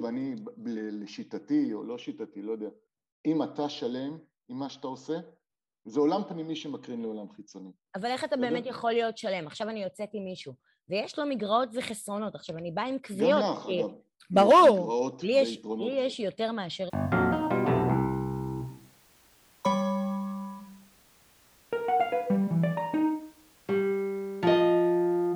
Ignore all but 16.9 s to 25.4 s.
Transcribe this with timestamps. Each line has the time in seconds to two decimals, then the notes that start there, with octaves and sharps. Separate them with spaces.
16.93 G1
17.12 A#1 F2 F#3 F5
17.32 D#4
17.50 B2 G3 F4
17.66 B1 F2 C3 A3 B3
17.90 C2
19.65 G3 C#5 B5
21.73 A#4
21.88 F#5
22.00 F5
22.12 B4
22.30 G3
22.51 E3
22.63 D5
22.77 A#5
22.94 D#4
23.69 G3
24.43 F3 D#5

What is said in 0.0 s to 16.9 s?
אני לשיטתי או לא שיטתי, לא יודע, אם אתה שלם עם מה שאתה עושה, זה עולם פנימי שמקרין לעולם חיצוני. אבל איך אתה באמת יכול להיות שלם? עכשיו אני יוצאת עם מישהו, ויש לו מגרעות וחסרונות, עכשיו אני באה עם קביעות. גם לך, אגב. ברור, לי יש, לי יש יותר מאשר